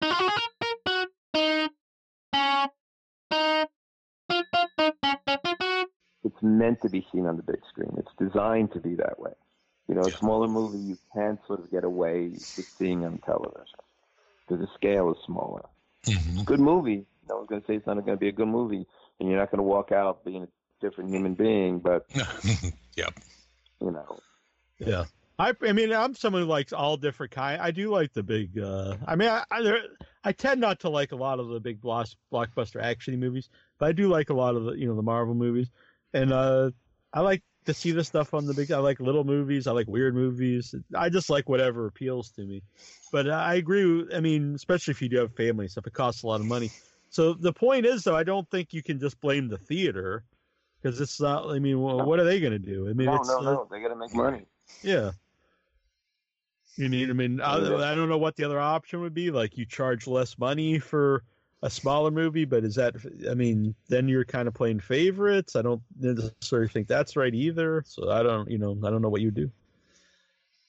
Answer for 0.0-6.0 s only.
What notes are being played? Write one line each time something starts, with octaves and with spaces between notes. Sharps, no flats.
D#4
F4
F#4
G#4
A#4
A#4
F#4
D#4
C#4
D#4
F4
F4
D#4
C#4
C#4
F4
F#4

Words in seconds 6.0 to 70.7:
it's meant to be seen on the big screen. It's designed to be that way. You know, a smaller movie you can sort of get away with seeing on television because the scale is smaller. Mm-hmm. Good movie. No one's going to say it's not going to be a good movie, and you're not going to walk out being a different human being. But yep, you know, Yeah. I, I mean, I'm someone who likes all different kind. I do like the big. Uh, I mean, I, I, I tend not to like a lot of the big block, blockbuster action movies, but I do like a lot of the you know the Marvel movies, and uh, I like to see the stuff on the big. I like little movies. I like weird movies. I just like whatever appeals to me. But I agree. I mean, especially if you do have family stuff, it costs a lot of money. So the point is, though, I don't think you can just blame the theater because it's not. I mean, well, what are they going to do? I mean, no, it's no, uh, no. They got to make money. yeah. You need. I mean, I, I don't know what the other option would be. Like you charge less money for a smaller movie, but is that? I mean, then you're kind of playing favorites. I don't necessarily think that's right either. So I don't. You know, I don't know what you do.